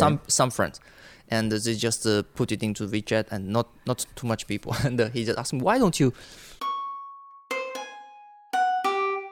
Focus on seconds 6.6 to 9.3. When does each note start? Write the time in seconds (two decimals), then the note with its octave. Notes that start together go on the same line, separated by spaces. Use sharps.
6.61 C#6
7.51 C5
7.75 G#5
8.53 F#5
8.84 G4